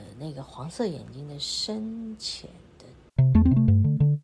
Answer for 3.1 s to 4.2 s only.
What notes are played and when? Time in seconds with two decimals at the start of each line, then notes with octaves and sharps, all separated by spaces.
3.18 C3
3.34 E2 A3
3.45 C4
3.51 C3
3.56 A3
3.68 G2
3.84 D3
4.00 D3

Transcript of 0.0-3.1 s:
那个黄色眼睛的深浅的。